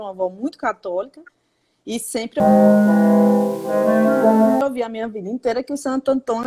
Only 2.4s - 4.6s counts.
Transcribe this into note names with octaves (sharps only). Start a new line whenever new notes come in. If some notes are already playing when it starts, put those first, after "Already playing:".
Already playing: C3 D#3 G#3
C3 E3
C3 D#3 G#3
A3
C#4
C4
A3
C3 C4